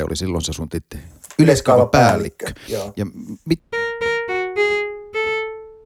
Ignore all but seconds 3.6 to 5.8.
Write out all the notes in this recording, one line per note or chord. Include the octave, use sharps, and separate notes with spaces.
A#4
A#4
F#4
G#4
A4